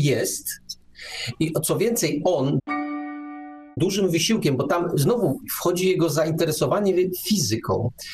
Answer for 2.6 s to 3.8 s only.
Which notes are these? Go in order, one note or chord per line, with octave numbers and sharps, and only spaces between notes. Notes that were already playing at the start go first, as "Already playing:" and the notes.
D4 F#5 D6 A#6 C#7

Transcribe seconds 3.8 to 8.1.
dużym wysiłkiem, bo tam znowu wchodzi jego zainteresowanie fizyką.